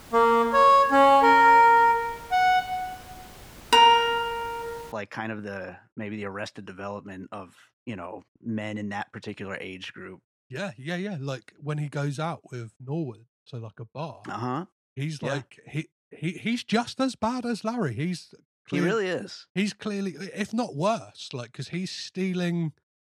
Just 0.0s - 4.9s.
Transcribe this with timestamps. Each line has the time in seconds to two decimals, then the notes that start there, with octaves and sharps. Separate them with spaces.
0.13 A#3
0.53 C#5
0.91 C#4
1.22 A#4
2.31 F#5
3.73 A#4